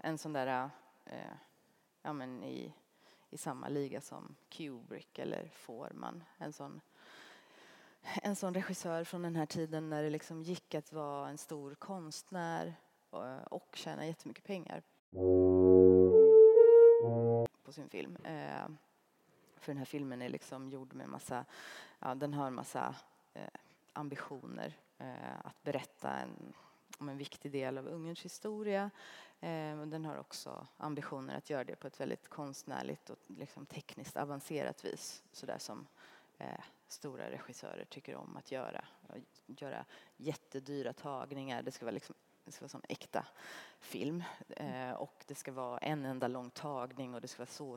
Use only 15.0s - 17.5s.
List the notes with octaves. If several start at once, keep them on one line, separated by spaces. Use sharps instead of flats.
F#2
A4
A#4
A#2